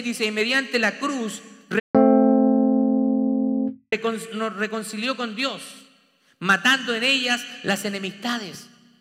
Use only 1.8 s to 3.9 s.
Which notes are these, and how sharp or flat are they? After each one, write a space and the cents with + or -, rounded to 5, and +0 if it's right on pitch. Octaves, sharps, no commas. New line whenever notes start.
A3 +0 C4 +15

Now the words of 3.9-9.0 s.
nos reconcilió con Dios, matando en ellas las enemistades.